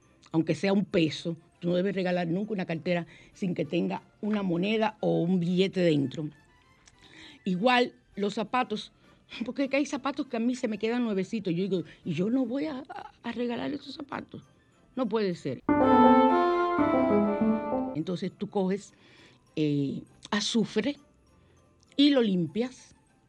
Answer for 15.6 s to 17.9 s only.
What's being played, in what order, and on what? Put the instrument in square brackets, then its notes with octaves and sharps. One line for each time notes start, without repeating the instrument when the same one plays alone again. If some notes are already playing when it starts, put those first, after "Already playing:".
[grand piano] D4
[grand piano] C4 [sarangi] A4
[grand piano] B3
C4
[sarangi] F4
[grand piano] D4 [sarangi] E4
[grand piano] C4
G#3
[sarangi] D4
[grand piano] A3
C4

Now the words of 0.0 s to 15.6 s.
aunque sea un peso. Tú no debes regalar nunca una cartera sin que tenga una moneda o un billete dentro. Igual los zapatos, porque hay zapatos que a mí se me quedan nuevecitos. Yo digo, y yo no voy a, regalar esos zapatos. No puede ser.